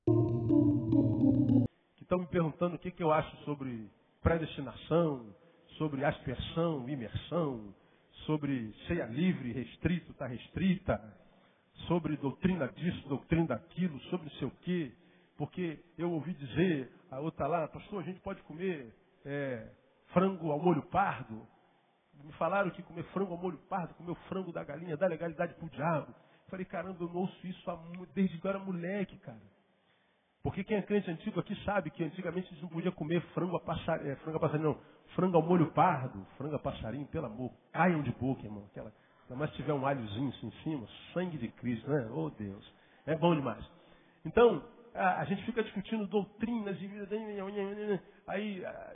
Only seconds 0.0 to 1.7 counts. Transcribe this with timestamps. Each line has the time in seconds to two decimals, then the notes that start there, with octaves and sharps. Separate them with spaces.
0.07 A#2 D#4 F4
0.29 A#2
0.49 A#2 D4 E4
0.71 A#2
0.92 A#2 C#4 D#4
1.13 A#2
1.21 C4 D4
1.35 A#2
1.49 B3 C#4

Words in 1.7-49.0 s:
que estão me perguntando o que, que eu acho sobre predestinação, sobre aspersão, imersão, sobre ceia livre, restrito, está restrita, sobre doutrina disso, doutrina daquilo, sobre não sei o quê, porque eu ouvi dizer, a outra lá, pastor, a gente pode comer é, frango ao molho pardo. Me falaram que comer frango ao molho pardo, comer o frango da galinha, dá legalidade pro diabo. Falei, caramba, eu não ouço isso desde que eu era moleque, cara. Porque quem é crente antigo aqui sabe que antigamente eles não podiam comer frango a passarinho, é, frango a passarinho, não, frango ao molho pardo, frango a passarinho, pelo amor, caiam de boca, irmão, aquela, mas se tiver um alhozinho assim em cima, sangue de Cristo, né? Oh Deus. É bom demais. Então, a, gente fica discutindo doutrinas e aí